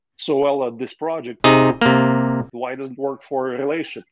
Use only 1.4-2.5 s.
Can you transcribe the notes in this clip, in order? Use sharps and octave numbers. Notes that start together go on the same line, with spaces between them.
C3 D#4 G#4
C3 A#3